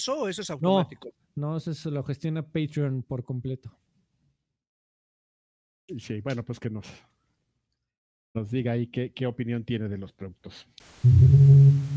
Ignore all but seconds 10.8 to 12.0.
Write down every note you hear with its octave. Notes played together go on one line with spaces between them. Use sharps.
B2
F#2
C3
C#3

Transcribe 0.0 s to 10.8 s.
eso o eso es automático? No, no, eso lo gestiona Patreon por completo. Sí, bueno, pues que nos, nos diga ahí qué, qué opinión tiene de los productos.